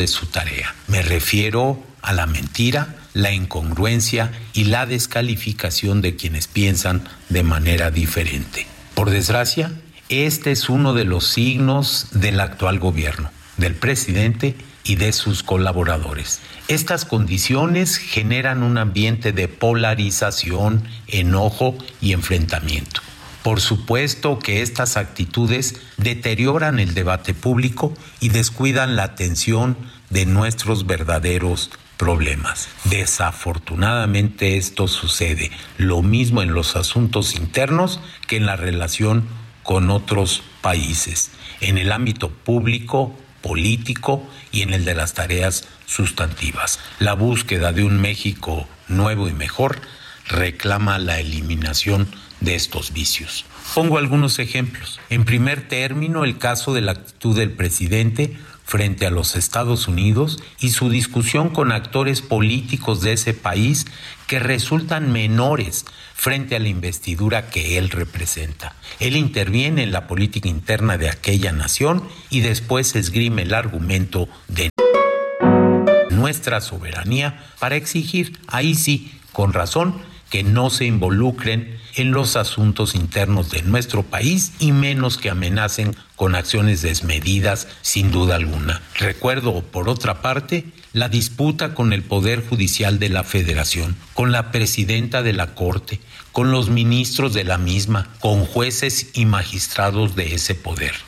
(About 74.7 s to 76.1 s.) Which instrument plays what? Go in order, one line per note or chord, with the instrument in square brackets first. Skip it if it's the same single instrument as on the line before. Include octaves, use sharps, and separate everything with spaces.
[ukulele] B4
C#5
[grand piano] G#2 F#3 B3 F#4
[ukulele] D5